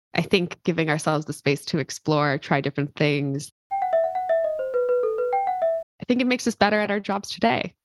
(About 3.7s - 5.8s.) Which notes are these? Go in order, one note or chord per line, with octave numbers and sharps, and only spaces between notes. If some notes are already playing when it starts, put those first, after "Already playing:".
G5
F#5
E5
F#5
F#5
E5
D#5
C5
B4
B4
A4
B4
G5
F#5
E5